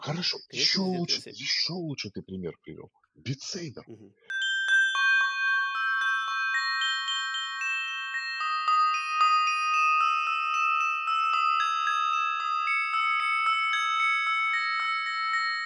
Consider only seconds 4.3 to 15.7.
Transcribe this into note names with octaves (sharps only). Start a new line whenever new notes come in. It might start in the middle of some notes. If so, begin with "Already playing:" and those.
Already playing: G6
G7
G6
C#6
C#6
G6
E6
G6
C#6
A#6
G7
G7
G7
E7
E7
A#6
D#6
D#6
D#7
D#6
D#7
E7
E6
E6
E7
E7
E6
D#6
G#6
G#6
E7
D#6
C#7
E6
C#7
E6
G#6
C#7
E6
A#6
E6
A#6
A#6